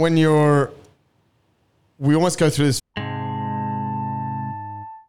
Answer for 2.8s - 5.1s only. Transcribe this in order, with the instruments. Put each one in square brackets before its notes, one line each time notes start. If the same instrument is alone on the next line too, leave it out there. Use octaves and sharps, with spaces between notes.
[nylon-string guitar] G#2 [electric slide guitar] C3 G#3 [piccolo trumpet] A5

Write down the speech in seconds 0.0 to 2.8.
When you're, we almost go through this